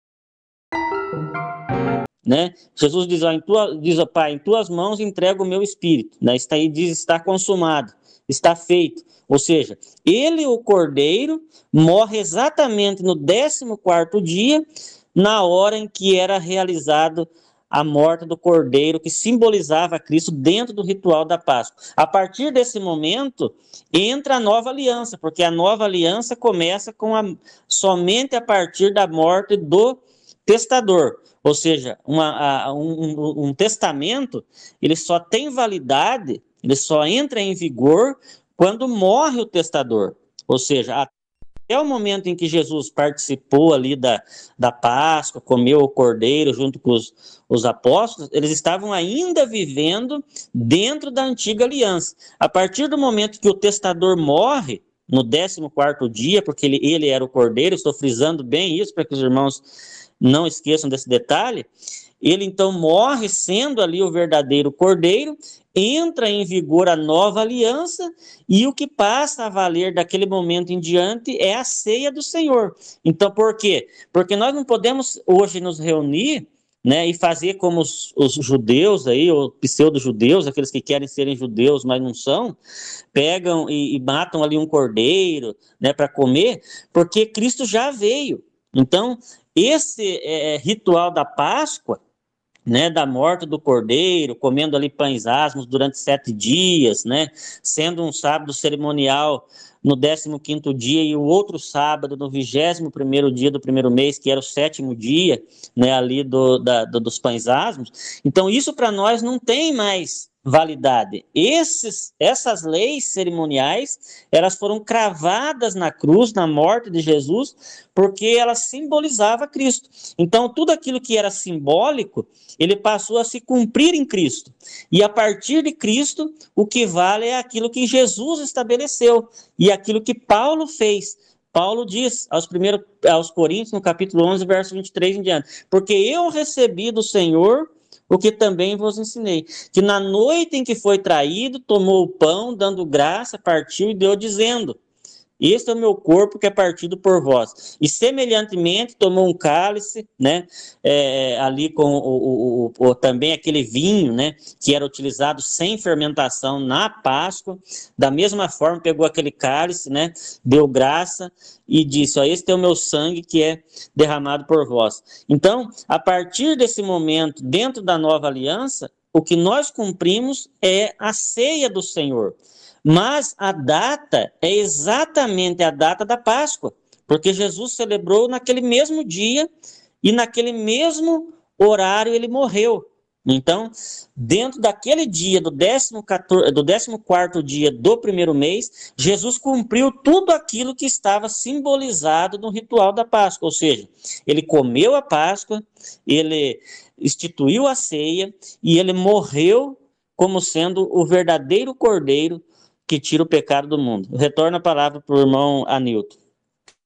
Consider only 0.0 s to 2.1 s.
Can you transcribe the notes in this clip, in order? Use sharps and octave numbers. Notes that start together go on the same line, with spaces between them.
E4 A#5 B6
G4 E6 F6
D#3 E3
F5 C6 D6
A1 C3 F#3 A#3 G5
G#4 F5 A5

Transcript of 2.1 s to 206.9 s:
né, Jesus diz, ó, em tua, diz, ó, Pai, em tuas mãos entrego o meu espírito, né, está aí, diz, está consumado, está feito, ou seja, ele, o cordeiro, morre exatamente no décimo quarto dia, na hora em que era realizado a morte do cordeiro, que simbolizava Cristo dentro do ritual da Páscoa. A partir desse momento, entra a nova aliança, porque a nova aliança começa com a, somente a partir da morte do testador. Ou seja, uma, a, um, um testamento, ele só tem validade, ele só entra em vigor quando morre o testador. Ou seja, até o momento em que Jesus participou ali da, da Páscoa, comeu o cordeiro junto com os, os apóstolos, eles estavam ainda vivendo dentro da antiga aliança. A partir do momento que o testador morre, no 14 dia, porque ele, ele era o cordeiro, estou frisando bem isso para que os irmãos não esqueçam desse detalhe. Ele então morre sendo ali o verdadeiro cordeiro, entra em vigor a nova aliança e o que passa a valer daquele momento em diante é a ceia do Senhor. Então, por quê? Porque nós não podemos hoje nos reunir né, e fazer como os, os judeus aí, ou pseudo-judeus, aqueles que querem serem judeus, mas não são, pegam e, e matam ali um cordeiro, né, para comer, porque Cristo já veio. Então, esse é, ritual da Páscoa, né, da morte do cordeiro, comendo ali pães asmos durante sete dias, né, sendo um sábado cerimonial no 15 dia e o outro sábado no 21 dia do primeiro mês, que era o sétimo dia, né, ali do, da, do, dos pães asmos. Então, isso para nós não tem mais validade. Esses, essas leis cerimoniais, elas foram cravadas na cruz, na morte de Jesus, porque elas simbolizavam Cristo. Então, tudo aquilo que era simbólico, ele passou a se cumprir em Cristo. E a partir de Cristo, o que vale é aquilo que Jesus estabeleceu e aquilo que Paulo fez. Paulo diz aos, primeiros, aos Coríntios, no capítulo 11, verso 23 em diante: Porque eu recebi do Senhor o que também vos ensinei. Que na noite em que foi traído, tomou o pão, dando graça, partiu e deu, dizendo: este é o meu corpo que é partido por vós. E semelhantemente tomou um cálice, né, é, ali com o, o, o, também aquele vinho, né, que era utilizado sem fermentação na Páscoa. Da mesma forma pegou aquele cálice, né, deu graça e disse: ó, este é o meu sangue que é derramado por vós. Então, a partir desse momento, dentro da nova aliança, o que nós cumprimos é a ceia do Senhor. Mas a data é exatamente a data da Páscoa, porque Jesus celebrou naquele mesmo dia e naquele mesmo horário ele morreu. Então, dentro daquele dia, do 14, do 14 dia do primeiro mês, Jesus cumpriu tudo aquilo que estava simbolizado no ritual da Páscoa. Ou seja, ele comeu a Páscoa, ele instituiu a ceia e ele morreu como sendo o verdadeiro cordeiro que tira o pecado do mundo. Retorno a palavra para o irmão Anilton.